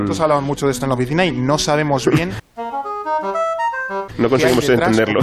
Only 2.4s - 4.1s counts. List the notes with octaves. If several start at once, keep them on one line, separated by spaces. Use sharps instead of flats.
A#3
C#4
G#4
D#4
G3
E5
A#5
C5
G3